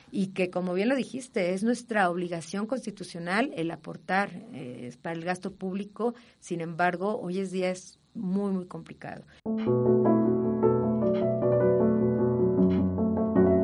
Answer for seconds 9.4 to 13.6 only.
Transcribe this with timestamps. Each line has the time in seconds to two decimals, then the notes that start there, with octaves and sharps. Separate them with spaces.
9.46 A3
9.66 B2
9.85 A3 F#4
10.05 A3 E4
10.25 A3 F#4
10.44 A3
10.63 B2 A4
10.83 A3
11.02 F#3 D5
11.21 B2 E5
11.42 B2 D5
11.52 D5
11.60 F#3 B4
11.80 A3
12.00 B2
12.19 B2
12.39 F#3
12.58 F#2
12.78 F#2
12.98 A3
13.17 A3
13.36 F#2 F#4
13.46 E5